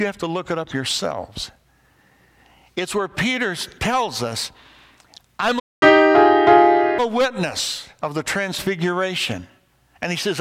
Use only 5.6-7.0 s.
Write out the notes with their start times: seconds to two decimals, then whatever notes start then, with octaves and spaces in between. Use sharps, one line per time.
5.82 D#4 G4
6.14 F4 G#4
6.47 F4 G#4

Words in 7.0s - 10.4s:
a witness of the transfiguration. And he says,